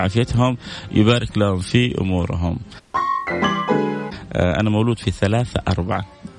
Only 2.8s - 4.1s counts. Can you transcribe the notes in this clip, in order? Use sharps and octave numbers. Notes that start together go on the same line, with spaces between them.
C6 C#6 A#6
F1 F3 D5 B6 C7
E3 G3 C6 D6 G#6 F#7
D3 F#3 G#3 B4 G#5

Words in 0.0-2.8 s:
عافيتهم يبارك لهم في أمورهم.